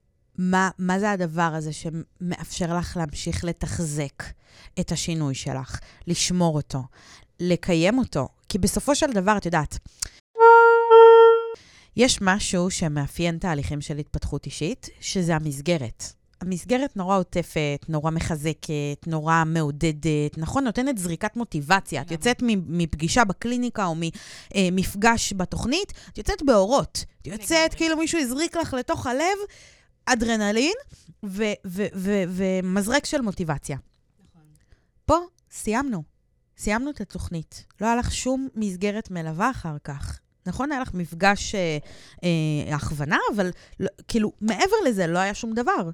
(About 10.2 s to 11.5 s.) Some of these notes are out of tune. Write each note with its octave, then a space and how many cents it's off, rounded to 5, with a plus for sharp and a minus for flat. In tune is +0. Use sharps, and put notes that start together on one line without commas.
A#4 -10
A#4 -35